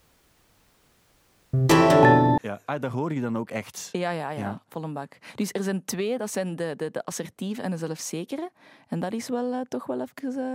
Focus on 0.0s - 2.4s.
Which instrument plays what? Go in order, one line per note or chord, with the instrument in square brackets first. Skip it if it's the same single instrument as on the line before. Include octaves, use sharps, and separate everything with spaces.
[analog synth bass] C3
[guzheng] F2 E3 [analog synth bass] E4 [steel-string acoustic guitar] G4 A4 C#5
[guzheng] D3
[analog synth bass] B2 [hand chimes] A5 A6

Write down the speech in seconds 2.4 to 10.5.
Ja, ah, dat hoor je dan ook echt. Ja, ja, ja, Ja. vol een bak. Dus er zijn twee, dat zijn de, de, de assertieve en de zelfzekere. En dat is wel eh, toch wel even